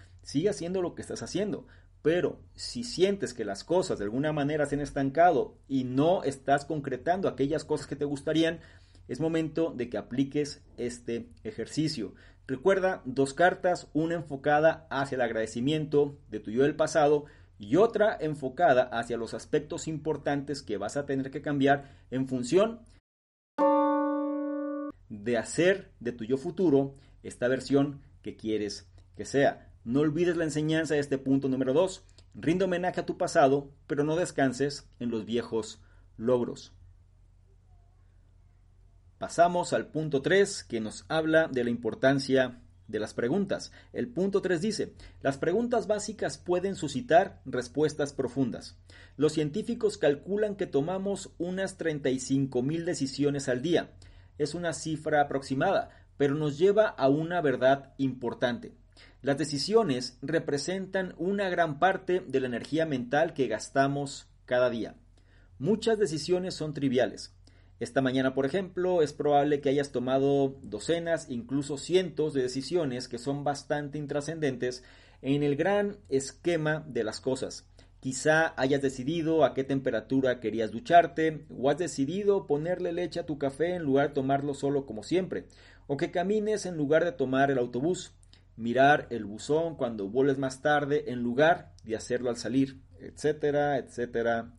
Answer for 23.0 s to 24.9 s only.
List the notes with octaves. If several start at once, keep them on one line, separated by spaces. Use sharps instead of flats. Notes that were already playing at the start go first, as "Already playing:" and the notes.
D4 C#5